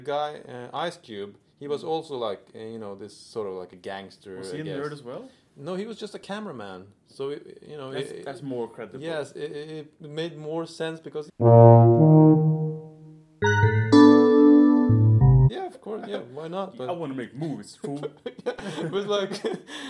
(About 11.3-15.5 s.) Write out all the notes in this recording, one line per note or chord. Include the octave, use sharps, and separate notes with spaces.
A#2
D#3
G#2 A#5 F#6
A2
B3 D4 A4
A2
G#1 C3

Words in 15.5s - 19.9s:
yeah, of course, yeah, why not? But I want to make movies, fool. it was like